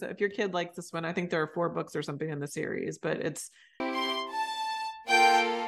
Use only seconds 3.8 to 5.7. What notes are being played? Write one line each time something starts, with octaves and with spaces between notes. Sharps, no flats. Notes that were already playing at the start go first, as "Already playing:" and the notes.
Already playing: C4 E4 G4
C6
A5
A#3 F4 A4 G5